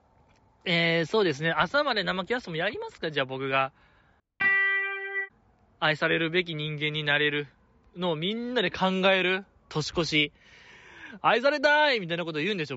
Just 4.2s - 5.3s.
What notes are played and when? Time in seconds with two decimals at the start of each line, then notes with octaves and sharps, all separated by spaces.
4.41 G4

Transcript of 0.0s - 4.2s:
えー、そうですね。朝まで生キャストもやりますか？じゃあ僕が、